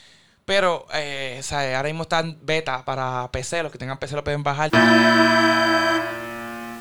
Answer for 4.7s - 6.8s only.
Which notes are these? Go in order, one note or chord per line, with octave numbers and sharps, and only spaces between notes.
A#2 E4 G6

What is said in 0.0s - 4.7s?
Pero, eh, o sea, ahora mismo está en beta para PC. Los que tengan PC lo pueden bajar.